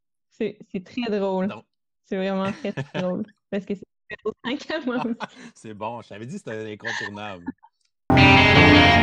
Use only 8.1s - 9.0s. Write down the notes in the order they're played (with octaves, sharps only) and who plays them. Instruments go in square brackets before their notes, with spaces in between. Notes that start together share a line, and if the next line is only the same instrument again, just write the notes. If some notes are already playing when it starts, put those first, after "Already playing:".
Already playing: [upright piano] G1 F2 C3
[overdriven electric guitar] G3
G#3
[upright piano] G1 F2 D3 [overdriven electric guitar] G#3
[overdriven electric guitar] A#3